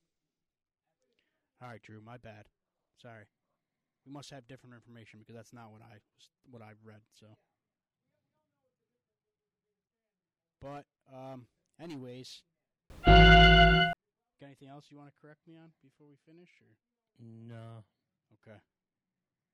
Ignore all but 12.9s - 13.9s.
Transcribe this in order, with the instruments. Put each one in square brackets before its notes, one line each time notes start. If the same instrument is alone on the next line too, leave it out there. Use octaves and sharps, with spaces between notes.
[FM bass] G#1 [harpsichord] D#3 E3 F#3 [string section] F5 F#6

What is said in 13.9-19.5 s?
got anything else you want to correct me on before we finish? Or No. okay.